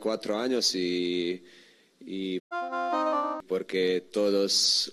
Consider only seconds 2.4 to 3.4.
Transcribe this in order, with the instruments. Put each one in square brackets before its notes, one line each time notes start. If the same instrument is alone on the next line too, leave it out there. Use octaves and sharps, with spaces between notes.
[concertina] F4 F5
C4
F4 F5
C4 D#4 D#5
D#5
D4 D5
D#4